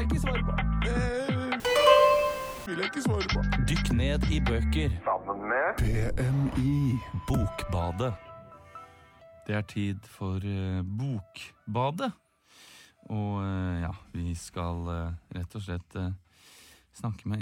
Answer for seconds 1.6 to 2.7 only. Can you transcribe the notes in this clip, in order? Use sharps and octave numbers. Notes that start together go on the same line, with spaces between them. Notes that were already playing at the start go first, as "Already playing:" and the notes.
B4
D5
C5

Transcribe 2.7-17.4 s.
vil jeg ikke svare på. Dykk ned i bøker. Sammen med BMI. Bokbadet. Det er tid for uh, Bokbadet. Og eh, ja, vi skal eh, rett og slett snakke med